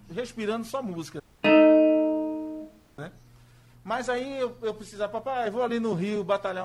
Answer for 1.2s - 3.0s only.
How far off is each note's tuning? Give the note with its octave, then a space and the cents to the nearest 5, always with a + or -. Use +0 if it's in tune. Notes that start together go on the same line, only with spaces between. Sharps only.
A3 +0 D#4 +0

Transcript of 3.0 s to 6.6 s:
né? Mas aí eu, eu precisava, papai, vou ali no Rio batalhar